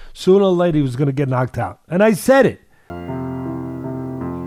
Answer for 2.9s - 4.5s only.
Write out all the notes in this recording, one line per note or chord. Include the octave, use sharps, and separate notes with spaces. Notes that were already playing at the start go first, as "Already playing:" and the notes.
Already playing: F2 F5
C3
E3
C3
F2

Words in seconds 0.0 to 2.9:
sooner or later he was going to get knocked out. And I said it.